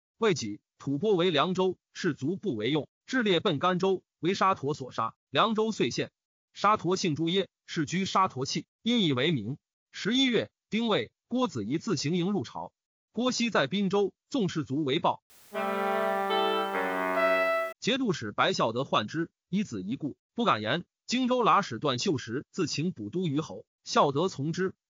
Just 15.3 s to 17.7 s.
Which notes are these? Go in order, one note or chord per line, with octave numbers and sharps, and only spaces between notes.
C3 G3 A3
E4 G4 A4
F#2
E5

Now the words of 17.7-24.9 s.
节度使白孝德患之，以子一故，不敢言。荆州剌史段秀实自请补都虞侯，孝德从之。